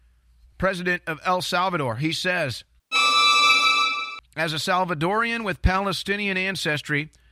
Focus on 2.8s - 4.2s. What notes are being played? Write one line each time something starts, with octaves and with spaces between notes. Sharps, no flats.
D6 E6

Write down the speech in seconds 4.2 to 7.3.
as a Salvadorian with Palestinian ancestry,